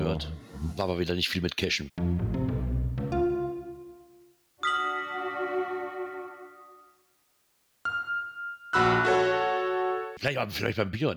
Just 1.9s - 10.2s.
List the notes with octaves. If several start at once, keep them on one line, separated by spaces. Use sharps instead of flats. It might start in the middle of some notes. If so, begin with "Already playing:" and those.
F2
A1
C3
B1
C#2
F4
D4 F#4 D#6 F6 B6 F#7
F6
A#1 F#4 B5 E6 F#6
F#4 A4 C#5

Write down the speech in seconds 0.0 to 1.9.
hört, war aber wieder nicht viel mit Cashen.